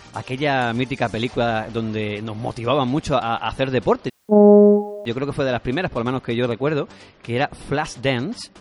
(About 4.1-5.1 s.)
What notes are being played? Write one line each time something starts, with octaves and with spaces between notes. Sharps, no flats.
G#3